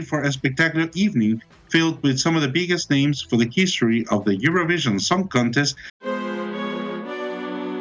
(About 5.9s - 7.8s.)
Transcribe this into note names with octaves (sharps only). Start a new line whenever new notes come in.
F3 G#3 B3 C5
C#5
F#3 B3 D4 D5